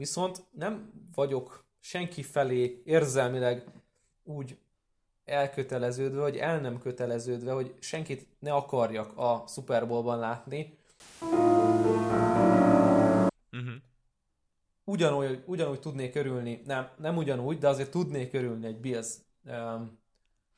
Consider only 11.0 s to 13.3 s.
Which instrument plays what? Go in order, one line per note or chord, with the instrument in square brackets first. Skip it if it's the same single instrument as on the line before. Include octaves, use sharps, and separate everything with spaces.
[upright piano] E4
A2 D#4 F4
A2
A3
A#1
F#3 D4 E4
C#4 D#4
A2
D4
A2 C#4
D4
F#3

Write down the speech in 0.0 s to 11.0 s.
Viszont nem vagyok senki felé érzelmileg úgy elköteleződve, vagy el nem köteleződve, hogy senkit ne akarjak a Super Bowl-ban látni.